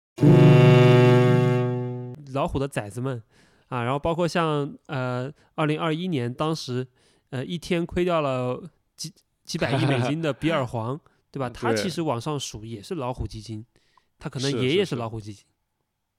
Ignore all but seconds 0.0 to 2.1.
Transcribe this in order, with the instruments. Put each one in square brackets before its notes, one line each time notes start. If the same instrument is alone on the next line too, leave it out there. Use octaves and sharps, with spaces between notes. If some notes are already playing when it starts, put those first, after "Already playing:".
[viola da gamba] B2 [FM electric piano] D3 F3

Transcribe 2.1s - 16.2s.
老虎的崽子们啊，然后包括像呃，二零二一年当时呃一天亏掉了几几百亿美金的比尔 黄，对吧？他其实往上数也是老虎基金，他可能爷爷是老虎基金。